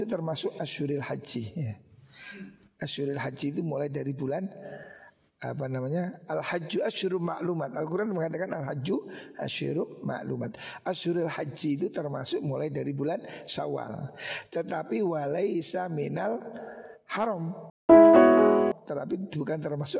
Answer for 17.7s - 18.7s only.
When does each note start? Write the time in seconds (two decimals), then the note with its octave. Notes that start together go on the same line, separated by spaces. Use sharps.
17.89 G#3 E4
18.13 B3 F#4 C#5
18.37 G#3